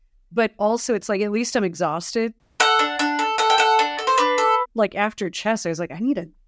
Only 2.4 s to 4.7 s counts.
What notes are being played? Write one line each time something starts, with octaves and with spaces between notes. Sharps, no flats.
A4 F#5
D4
D4
A4
A4 F#5
G5
A4 F#5
D4
A4
C5
D4 B4
A4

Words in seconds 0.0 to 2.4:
But also, it's like, at least I'm exhausted.